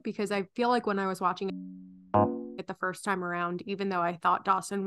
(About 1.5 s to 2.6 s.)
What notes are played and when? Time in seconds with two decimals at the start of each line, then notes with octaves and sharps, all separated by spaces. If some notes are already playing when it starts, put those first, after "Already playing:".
Already playing: F#3 C#4
2.14 G#2 A#3 C#4 F4 B4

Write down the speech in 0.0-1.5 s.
because I feel like when I was watching